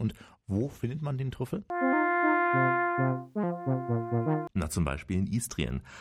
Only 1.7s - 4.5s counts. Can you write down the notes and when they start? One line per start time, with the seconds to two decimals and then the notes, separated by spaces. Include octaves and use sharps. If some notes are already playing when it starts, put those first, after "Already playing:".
Already playing: F4
1.81 C4
1.93 D#4
2.22 D#4
2.53 C3
2.97 C3
3.35 G#3
3.43 F3 F4
3.66 C3
3.88 A#2
4.11 A#2
4.26 D#3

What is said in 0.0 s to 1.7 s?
Und wo findet man den Trüffel?